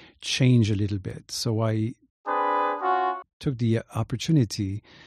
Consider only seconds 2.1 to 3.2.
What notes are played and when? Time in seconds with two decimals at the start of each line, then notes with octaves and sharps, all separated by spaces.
2.27 C4 D4 G#4 B4
2.81 C#4 F4 F#4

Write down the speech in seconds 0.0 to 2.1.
change a little bit. So I